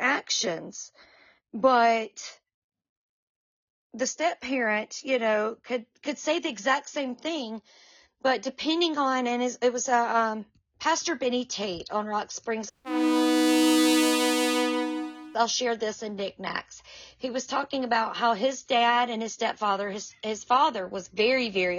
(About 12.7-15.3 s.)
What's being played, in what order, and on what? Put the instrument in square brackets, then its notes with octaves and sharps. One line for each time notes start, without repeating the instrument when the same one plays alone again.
[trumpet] B3 [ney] D#4